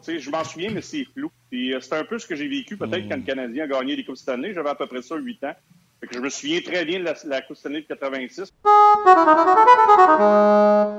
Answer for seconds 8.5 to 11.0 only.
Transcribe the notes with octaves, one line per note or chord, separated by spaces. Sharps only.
G#4
F#4
E4
D#4
E4
F#4
A4
B4
A4
G#4
F#4
D#4
G#3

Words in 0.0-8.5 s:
Je m'en souviens, mais c'est flou. Euh, c'est un peu ce que j'ai vécu peut-être quand le Canadien a gagné les Coupes Stanley. J'avais à peu près ça 8 ans. Fait que je me souviens très bien de la, la Coupe Stanley de 86.